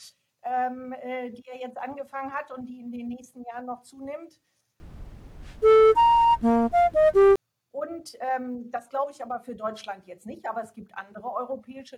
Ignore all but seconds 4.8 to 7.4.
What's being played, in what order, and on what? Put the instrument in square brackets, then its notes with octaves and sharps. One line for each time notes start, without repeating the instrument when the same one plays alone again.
[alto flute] A4
A#5
A#3
F5
D#5
G4